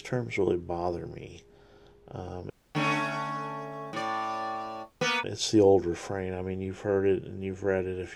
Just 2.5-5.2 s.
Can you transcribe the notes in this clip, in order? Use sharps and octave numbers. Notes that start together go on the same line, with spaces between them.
D3 A3 C#4
A2 D5
A#3 B3 B4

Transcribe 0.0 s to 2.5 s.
terms really bother me. Um,